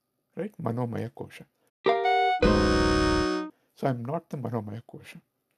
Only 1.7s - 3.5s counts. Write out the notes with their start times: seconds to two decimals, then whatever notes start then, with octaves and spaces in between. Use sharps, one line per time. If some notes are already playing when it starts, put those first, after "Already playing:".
1.86 G4 A#4 F5
2.04 F#5
2.42 D1 A1 F#3 G#3 D#4 B4 C5